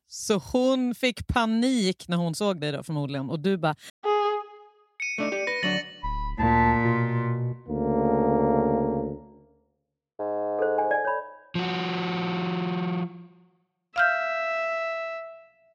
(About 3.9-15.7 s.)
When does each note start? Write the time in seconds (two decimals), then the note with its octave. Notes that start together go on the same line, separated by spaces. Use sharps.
4.05 G#4
5.00 C#7 D#7
5.18 A3 D4 D#4
5.32 G4 D5
5.47 B4 A#6
5.63 D2 F#3 D4 A6 A#6 F#7
6.03 D1 B5
6.39 D2 A#2 A5
6.85 B2 F4
7.69 D2 C#3 A#3
10.19 G#2
10.59 A4 C5
10.78 G#5
10.91 D5 G#5
11.05 C#5 B5
11.55 F3 F#4
13.96 E5 F5 F6 G6